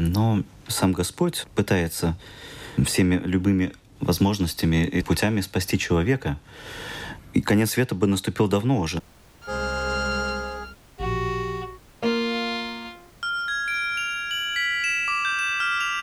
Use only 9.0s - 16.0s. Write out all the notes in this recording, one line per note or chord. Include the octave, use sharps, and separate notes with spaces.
C2 G#3 G#4 C5 F6
A1 A#2 F3 F#4 G4
A#3 F4
F6
G#6
D7
F7
F#7
B6
E7
D6
G6
E7
F6
F7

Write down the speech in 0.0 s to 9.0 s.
но сам Господь пытается всеми любыми возможностями и путями спасти человека. И конец света бы наступил давно уже,